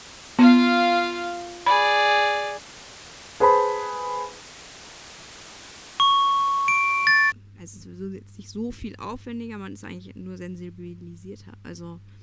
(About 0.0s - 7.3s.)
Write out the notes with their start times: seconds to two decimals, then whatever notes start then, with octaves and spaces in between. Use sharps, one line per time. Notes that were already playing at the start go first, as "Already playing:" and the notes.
0.39 B3 F4 F5
1.66 G#4 D5 B5
3.40 G#4 B4 C5 A5 B5
6.00 C#6
6.68 D7
7.07 A6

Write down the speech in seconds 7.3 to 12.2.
es ist jetzt nicht so viel aufwendiger, man ist eigentlich nur sensibilisierter. Also